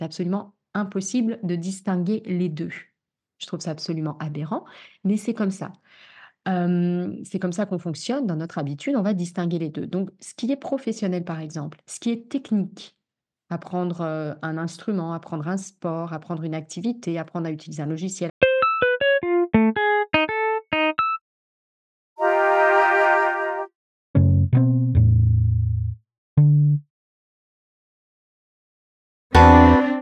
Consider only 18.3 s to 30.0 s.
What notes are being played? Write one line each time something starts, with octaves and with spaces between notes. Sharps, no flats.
C5
E6
B4
C#5
F4
A3
G#4
D#4
A4
D#4
E6
F4 G4 D#5 A#5
F#2 C#3 A3 C#4
B2 B3 C4
E2 A2
D3
E2 C4 D4 F#4 B4 A5